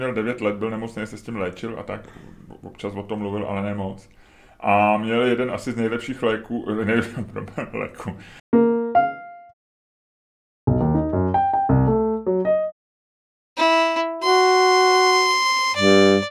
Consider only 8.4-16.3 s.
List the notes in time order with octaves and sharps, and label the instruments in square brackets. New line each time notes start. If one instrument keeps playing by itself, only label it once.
[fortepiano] A#3
F5
[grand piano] B1
D#2
D#4
F#2
G5
G5
C2
A3
F#3
D#5
[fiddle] E4
[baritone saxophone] F#4 [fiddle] C6
[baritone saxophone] G2 [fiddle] D5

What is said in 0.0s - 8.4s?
měl 9 let, byl nemocný, se s tím léčil a tak, občas o tom mluvil, ale ne moc. A měl jeden asi z nejlepších léků, ne, léků,